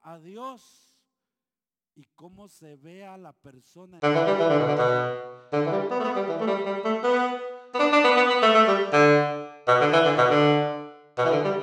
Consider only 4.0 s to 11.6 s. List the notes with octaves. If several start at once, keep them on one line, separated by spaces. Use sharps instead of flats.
D3
E3
G3
E3
D3
B2
D3
B2
D3
E3
G3
B3
A3
B3
G3
E3
A3
G3
G3
A3
B3
B3
D4
D4
B3
B3
B3
A3
A3
G3
D3
B2
D3
E3
D3
B2
D3
B2
E3
D3
G3